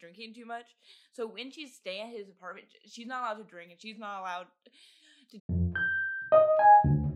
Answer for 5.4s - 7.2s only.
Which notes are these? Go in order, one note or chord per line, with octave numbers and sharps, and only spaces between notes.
F2
G6
D#5
G#5
D2